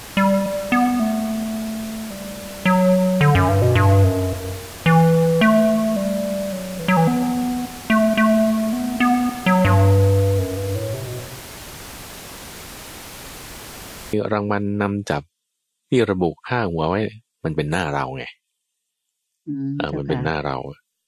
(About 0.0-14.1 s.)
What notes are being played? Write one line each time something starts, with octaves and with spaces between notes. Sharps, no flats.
G3
B3
A3
G3
F#3
D3
F#2
G2
B2
G2
F#2
E3
A3
G3
F#3
E3
F#3
E3
B3
A3
A3
B3
B3
F#3
G2
F#2
G2
A2
C3
B2